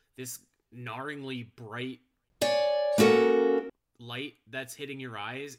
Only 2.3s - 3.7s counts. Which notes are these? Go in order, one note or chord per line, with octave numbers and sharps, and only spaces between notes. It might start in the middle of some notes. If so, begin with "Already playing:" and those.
C#5 D5 G#5
A#3 C#4 F#4 A4 A#4